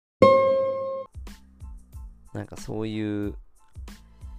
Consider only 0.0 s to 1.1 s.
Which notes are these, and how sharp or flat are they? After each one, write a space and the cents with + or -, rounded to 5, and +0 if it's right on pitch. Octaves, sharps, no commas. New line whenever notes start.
C5 +40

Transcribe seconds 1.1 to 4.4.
なんかそういう、